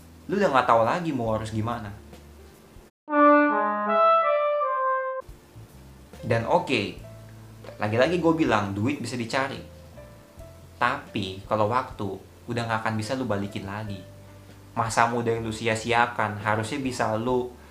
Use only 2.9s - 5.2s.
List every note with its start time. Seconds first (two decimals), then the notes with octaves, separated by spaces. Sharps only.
3.10 D4
3.51 G#3
3.88 E5
4.23 D5
4.61 C5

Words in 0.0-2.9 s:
Lu udah nggak tahu lagi mau harus gimana.